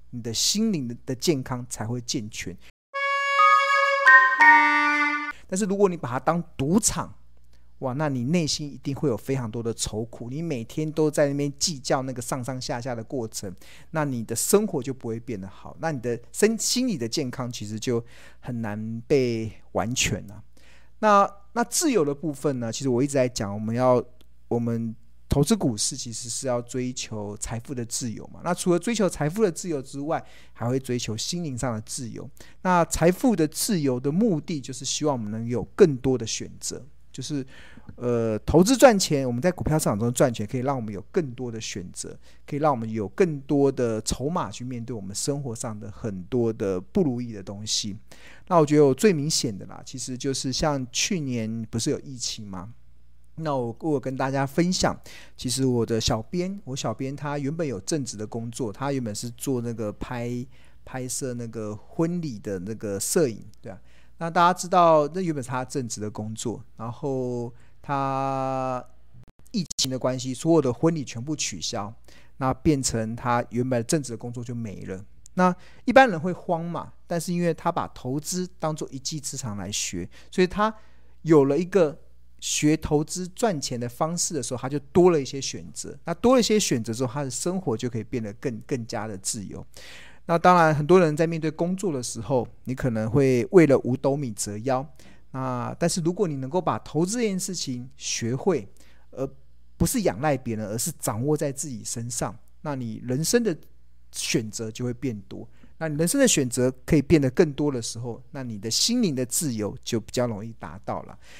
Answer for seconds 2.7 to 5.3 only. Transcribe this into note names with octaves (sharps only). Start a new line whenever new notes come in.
C#5
D#6
C6 G6 A#6
D4 A#5 A#6 C#7